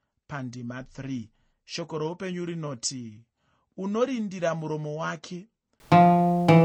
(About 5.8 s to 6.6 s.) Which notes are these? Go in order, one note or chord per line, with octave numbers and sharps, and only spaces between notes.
F3
E3